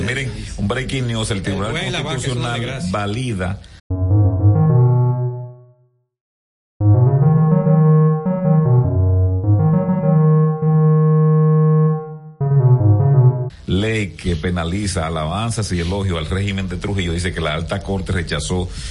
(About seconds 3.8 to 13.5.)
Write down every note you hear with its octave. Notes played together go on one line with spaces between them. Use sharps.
F#2
G#2
F#2
G#2
D#3
B2
G#2
B2
C#3
D#3
D#3
F#3
D#3
F#3
D#3
B2
F#2
G#2
D#3
F#3
F#3
D#3
D#3
C#3
C#3
B2
G#2
C#3
B2